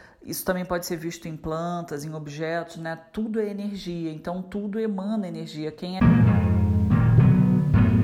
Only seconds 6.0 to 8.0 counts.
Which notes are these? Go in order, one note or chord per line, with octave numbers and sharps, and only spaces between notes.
A#2 E3 G#3 A#3
F2 G#2
F#1 A#2 D#3 A#3
B2 D3 F#3 B3
F#2 A2 B3